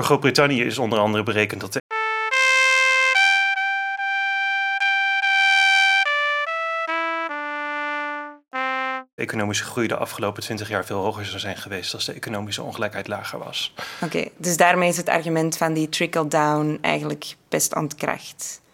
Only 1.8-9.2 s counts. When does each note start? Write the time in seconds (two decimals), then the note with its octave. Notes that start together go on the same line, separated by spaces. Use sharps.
1.91 A4
2.32 C5
3.15 G5
3.56 G5
3.98 G5
4.81 G5
5.23 G5
6.06 D5
6.47 E5
6.88 E4
7.29 D4
8.54 C4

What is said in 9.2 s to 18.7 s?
economische groei de afgelopen 20 jaar veel hoger zou zijn geweest... als de economische ongelijkheid lager was. Oké, okay, dus daarmee is het argument van die trickle-down eigenlijk best ontkracht.